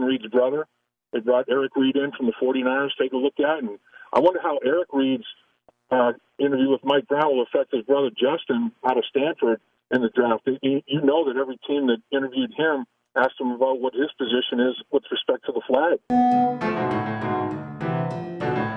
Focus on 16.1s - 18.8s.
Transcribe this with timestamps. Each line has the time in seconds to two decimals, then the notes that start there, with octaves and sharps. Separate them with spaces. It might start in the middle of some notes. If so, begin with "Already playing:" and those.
Already playing: B3
16.31 D2
16.61 D2 F3 A3
16.76 G#2 B2
16.91 D2 A2
17.06 A2
17.21 D2 G#2 B2
17.51 D2
17.80 D2 C3 E3
18.11 F3
18.40 B2 D3 D4
18.56 A2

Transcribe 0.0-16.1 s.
Reid's brother. They brought Eric Reid in from the 49ers. Take a look at, and I wonder how Eric Reid's uh, interview with Mike Brown will affect his brother Justin out of Stanford in the draft. You, you know that every team that interviewed him asked him about what his position is with respect to the flag